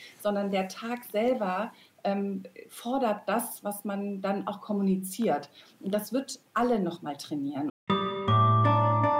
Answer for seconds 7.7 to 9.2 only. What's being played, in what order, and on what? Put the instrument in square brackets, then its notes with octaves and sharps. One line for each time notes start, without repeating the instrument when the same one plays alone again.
[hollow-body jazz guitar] G3 [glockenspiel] D#6
[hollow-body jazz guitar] A2 [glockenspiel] D6
[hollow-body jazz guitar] D4 [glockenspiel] A#5
[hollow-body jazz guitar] D4